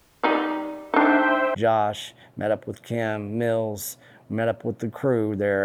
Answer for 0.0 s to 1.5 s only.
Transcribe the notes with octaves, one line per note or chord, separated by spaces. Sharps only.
G3 D#4 D5
D4 D#4 C5 E5 G5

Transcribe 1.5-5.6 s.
Josh, met up with Kim Mills, met up with the crew there